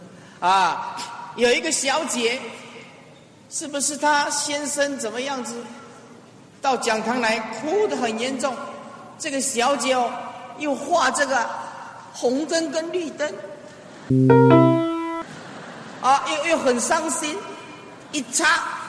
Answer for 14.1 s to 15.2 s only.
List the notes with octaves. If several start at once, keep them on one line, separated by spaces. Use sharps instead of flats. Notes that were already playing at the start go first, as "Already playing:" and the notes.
Already playing: C3
A#4
E4